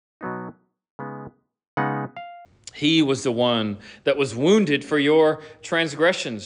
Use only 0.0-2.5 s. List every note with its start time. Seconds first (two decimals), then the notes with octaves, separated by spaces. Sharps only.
0.21 B2 F#3 B3 D#4
0.99 C#3 G#3 B3 D#4
1.77 C#3 G#3 B3 D#4 F#5
2.17 F5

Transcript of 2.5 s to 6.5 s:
He was the one that was wounded for your transgressions.